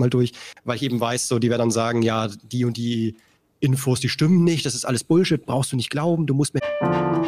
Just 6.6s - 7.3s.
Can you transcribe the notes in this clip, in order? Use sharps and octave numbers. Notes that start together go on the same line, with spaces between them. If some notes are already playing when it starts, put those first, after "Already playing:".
Already playing: D5
E2 D3 F3
E3